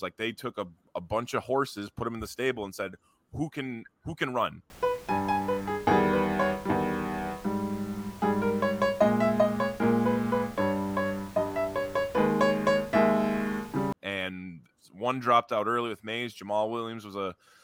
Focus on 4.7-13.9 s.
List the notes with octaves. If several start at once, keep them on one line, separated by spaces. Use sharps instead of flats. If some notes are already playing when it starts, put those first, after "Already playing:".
B4
G2 G3 G#5
G#5
B4
G#4
E2 D#3 G3 G#4
B4
C#5
E2 D#3 G3
G#2 G3
G#2 G3 G#4
A#4
C#5
C#5
A#2 G#3 D#5
E5
D#5
C#5
A#2 G#3 A#4
B4
B4
G2 G3 C#5
C#5
G2 G3 D#5
E5
C#5
C#5
D#2 D#3 G#3 B4
C#5
C#5
D#2 D#3 G#3 E5
C#3 G3